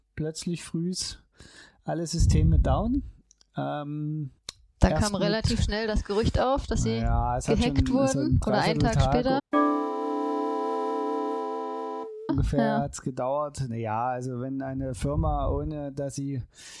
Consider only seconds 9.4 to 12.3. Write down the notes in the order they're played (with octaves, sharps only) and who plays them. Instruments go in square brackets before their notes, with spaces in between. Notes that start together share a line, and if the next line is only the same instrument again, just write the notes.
[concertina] C4 E4 [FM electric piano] D4 [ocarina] A4 [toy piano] D5 D6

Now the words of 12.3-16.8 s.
Ungefähr ja. hat es gedauert. Naja, also wenn eine Firma, ohne dass sie